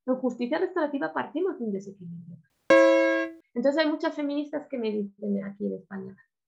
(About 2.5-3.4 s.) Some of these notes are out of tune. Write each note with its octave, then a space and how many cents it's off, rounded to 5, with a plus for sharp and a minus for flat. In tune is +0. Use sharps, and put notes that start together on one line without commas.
E4 -5 C#5 -45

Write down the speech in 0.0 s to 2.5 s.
En justicia restaurativa partimos de un desequilibrio.